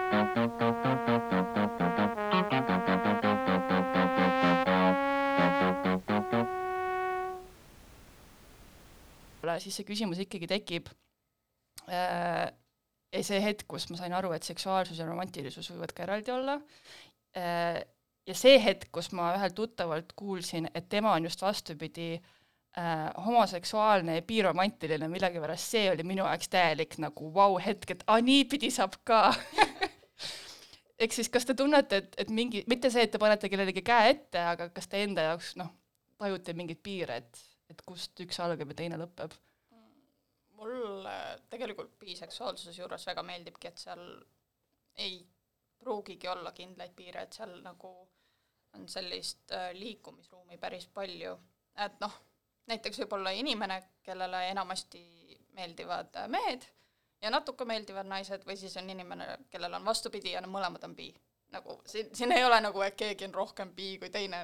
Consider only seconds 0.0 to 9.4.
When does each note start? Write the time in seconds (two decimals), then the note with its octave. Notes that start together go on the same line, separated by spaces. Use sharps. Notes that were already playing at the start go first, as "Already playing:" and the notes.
Already playing: F#4
0.13 G#2
0.36 A#2 A#3
0.61 A#2
0.85 C3
1.08 A#2
1.32 F#2
1.56 G#2
1.79 F2 A#3
1.98 G#2
2.16 G#3
2.33 F#3
2.51 C3 A#3
2.69 F#2
2.88 F#2
3.05 G#2
3.22 G#2 C4
3.47 F#2
3.70 F#2
3.95 F#2
4.18 F#2
4.43 F2
4.66 F#2 C#4
5.38 F2
5.61 F#2
5.85 F#2
6.09 G#2 F#4
6.33 A#2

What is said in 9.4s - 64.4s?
üle, siis see küsimus ikkagi tekib äh,. ja see hetk, kus ma sain aru, et seksuaalsus ja romantilisus võivad ka eraldi olla äh,, ja see hetk, kus ma ühelt tuttavalt kuulsin, et tema on just vastupidi äh, homoseksuaalne ja biromantiline, millegipärast see oli minu jaoks täielik nagu vau-hetk, et aa, niipidi saab ka ehk siis kas te tunnete, et, et mingi, mitte see, et te panete kellelegi käe ette, aga kas te enda jaoks noh, tajute mingeid piire, et, et kust üks algab ja teine lõpeb? mulle tegelikult biseksuaalsuse juures väga meeldibki, et seal ei pruugigi olla kindlaid piire, et seal nagu on sellist äh, liikumisruumi päris palju, et noh näiteks võib olla inimene, kellele enamasti meeldivad mehed ja natuke meeldivad naised või siis on inimene, kellel on vastupidi ja mõlemad on bi. Nagu siin, siin ei ole nagu, et keegi on rohkem bi kui teine,